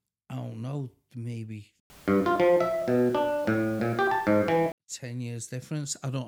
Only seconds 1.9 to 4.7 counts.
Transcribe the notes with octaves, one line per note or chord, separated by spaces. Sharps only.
G2
F4
F3
E5
B2
D4
A2
A#2
G4
A5
G#2
E3